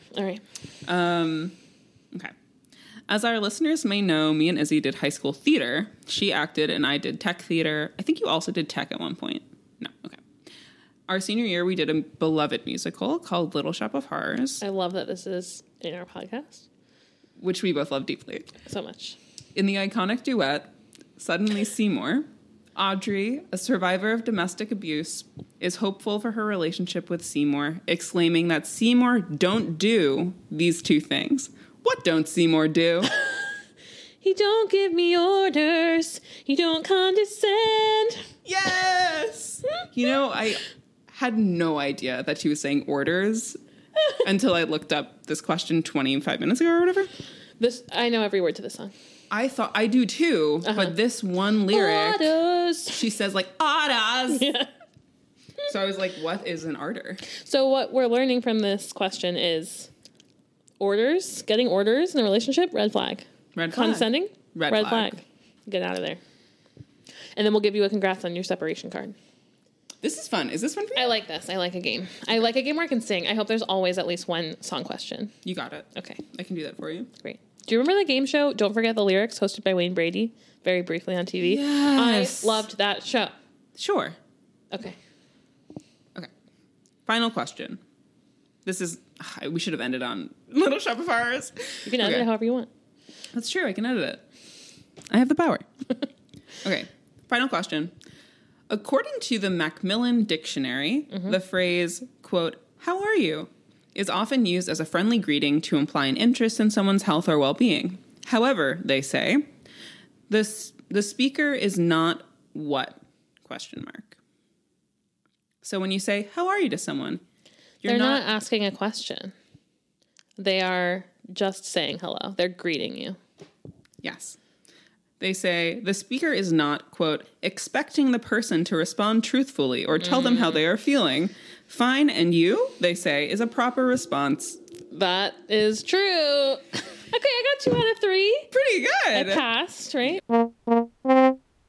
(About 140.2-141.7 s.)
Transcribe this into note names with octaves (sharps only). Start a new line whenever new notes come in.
A#3
A#3
C4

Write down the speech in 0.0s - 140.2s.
All right. Um, okay. As our listeners may know, me and Izzy did high school theater. She acted and I did tech theater. I think you also did tech at one point. No, okay. Our senior year, we did a beloved musical called Little Shop of Horrors, I love that this is in our podcast which we both love deeply. so much. In the iconic duet, Suddenly Seymour, Audrey, a survivor of domestic abuse, is hopeful for her relationship with Seymour, exclaiming that Seymour don't do these two things. What don't Seymour do? He don't give me orders. He don't condescend. yes! You know, I had no idea that she was saying orders until I looked up this question 25 minutes ago or whatever. This I know every word to this song. I thought I do too, but uh-huh. this one lyric, she says like orders. Yeah. So I was like, what is an order? So what we're learning from this question is orders, getting orders in a relationship, red flag. Red flag. Condescending, Red flag. Get out of there. And then we'll give you a congrats on your separation card. This is fun. Is this fun for you? I like this. I like a game. I like a game where I can sing. I hope there's always at least one song question. you got it. Okay, I can do that for you. great. Do you remember the game show? Don't forget the lyrics, hosted by Wayne Brady, very briefly on TV. Yes. I loved that show. Sure. Okay, Okay. Final question. This is. Ah, we should have ended on Little Shop of Horrors. you can edit Okay. it however you want. That's true. I can edit it. I have the power. okay. Final question. According to the Macmillan Dictionary, mm-hmm. the phrase, quote, how are you, is often used as a friendly greeting to imply an interest in someone's health or well being. However, they say, this, the speaker is not what? Question mark. So when you say, how are you to someone, you're They're not, asking a question. They are just saying hello. They're greeting you. Yes. They say the speaker is not, quote, expecting the person to respond truthfully or tell them how they are feeling. Fine, and you, they say, is a proper response. That is true. okay, I got two out of three. Pretty good. I passed, right?